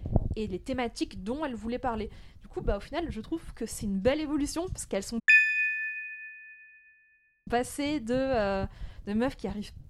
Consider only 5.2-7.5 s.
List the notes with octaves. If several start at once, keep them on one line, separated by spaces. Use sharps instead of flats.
A6 D#7